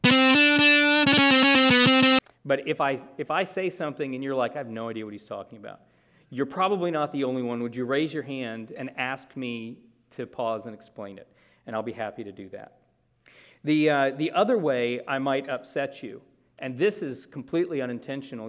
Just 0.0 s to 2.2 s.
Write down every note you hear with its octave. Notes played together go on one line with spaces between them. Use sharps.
B3
C4
D4
D4
C#4
D4
C#4
C4
C#4
C4
B3
C4
C4